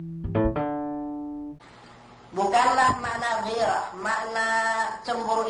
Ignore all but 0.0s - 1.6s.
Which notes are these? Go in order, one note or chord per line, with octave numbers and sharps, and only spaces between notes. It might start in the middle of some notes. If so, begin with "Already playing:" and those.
Already playing: E3
G2
A2
C3
D3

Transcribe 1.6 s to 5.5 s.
Bukanlah makna ghirah. Makna cemburu